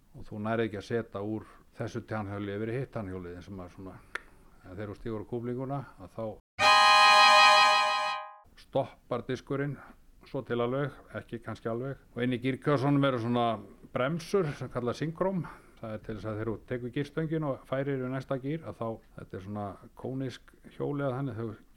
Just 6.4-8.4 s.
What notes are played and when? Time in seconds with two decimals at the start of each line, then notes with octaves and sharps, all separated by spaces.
6.59 D#5 G5 G#5 B5 C6